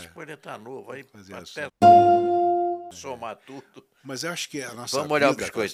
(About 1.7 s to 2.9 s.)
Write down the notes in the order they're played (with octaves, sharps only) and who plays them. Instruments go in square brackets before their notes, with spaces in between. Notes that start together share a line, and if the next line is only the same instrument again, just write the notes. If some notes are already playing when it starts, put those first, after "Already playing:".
[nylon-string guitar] F4 F5